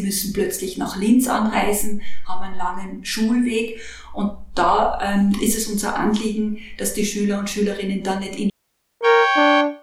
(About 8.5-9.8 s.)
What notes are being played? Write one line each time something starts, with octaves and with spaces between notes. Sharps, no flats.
A#4 C#5 G5
D4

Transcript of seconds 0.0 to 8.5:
müssen plötzlich nach Linz anreisen, haben einen langen Schulweg und da ähm, ist es unser Anliegen, dass die Schüler und Schülerinnen dann nicht in